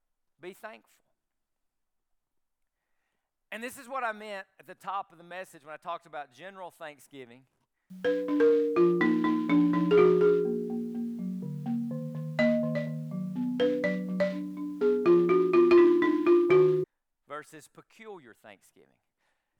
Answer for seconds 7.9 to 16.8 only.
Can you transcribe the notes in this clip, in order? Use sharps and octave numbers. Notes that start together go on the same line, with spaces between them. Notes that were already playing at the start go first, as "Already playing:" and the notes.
Already playing: F#3
D4 B4
D4
A#4
D4
F3 F4
A#3 D#4
A#3 D#4
F3 D4
F3 D#4
G#4
F3 F#4
D4 G#4
A#3
A#3
A#3
F#3
D3
A#3
D#3
D#3
A#3 D#5
D#3
D5
D#3
F#3
B3
D4 B4
F#3 D5
F#3
D5
D4
D4
B3 G#4
F3 F4
D4 F#4
B3 F4
F4
D4 D#4
D4 D#4
D4 F4
D#3 F#4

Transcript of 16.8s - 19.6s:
versus peculiar thanksgiving.